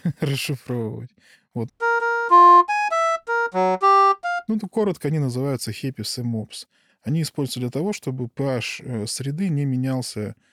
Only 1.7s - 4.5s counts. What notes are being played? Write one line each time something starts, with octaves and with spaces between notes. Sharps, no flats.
A#4
A#4
F4
G#5
E5
A#4
F#3
G4
F5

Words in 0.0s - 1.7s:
расшифровывать. Вот.